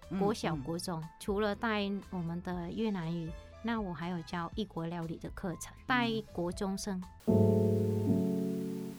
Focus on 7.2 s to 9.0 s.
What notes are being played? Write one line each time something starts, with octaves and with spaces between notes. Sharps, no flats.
G#2 F#3 A3
C#3 F#3 A3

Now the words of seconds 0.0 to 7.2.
国小国中，除了带我们的越南语，那我还有教异国料理的课程，带国中生。